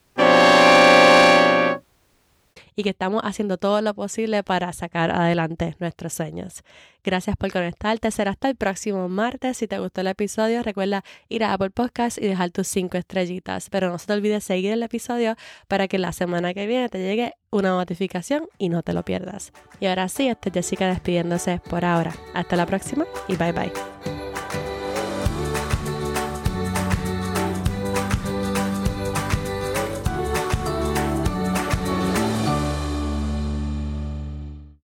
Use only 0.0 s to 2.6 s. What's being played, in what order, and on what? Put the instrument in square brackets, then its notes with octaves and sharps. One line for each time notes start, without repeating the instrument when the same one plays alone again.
[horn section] B2 F3 C4 D4 G4 C#5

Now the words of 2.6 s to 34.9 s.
y que estamos haciendo todo lo posible para sacar adelante nuestros sueños. Gracias por conectarte. Será hasta el próximo martes. Si te gustó el episodio, recuerda ir a Apple Podcast y dejar tus cinco estrellitas. Pero no se te olvide seguir el episodio para que la semana que viene te llegue una notificación y no te lo pierdas. Y ahora sí, esta es Jessica despidiéndose por ahora. Hasta la próxima y bye bye.